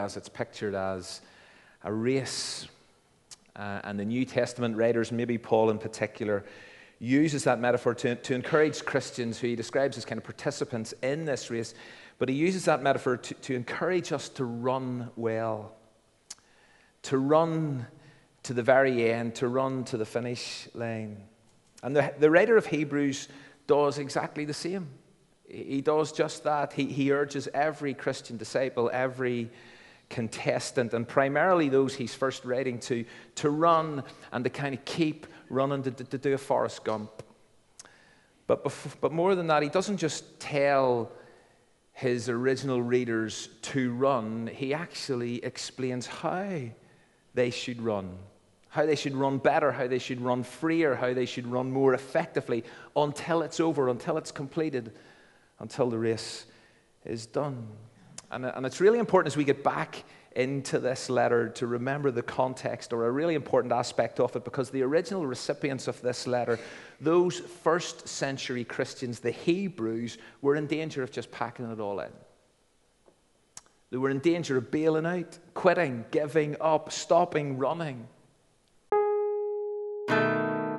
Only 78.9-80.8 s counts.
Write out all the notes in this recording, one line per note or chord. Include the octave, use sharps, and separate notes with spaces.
G#4
B2 D#3 A3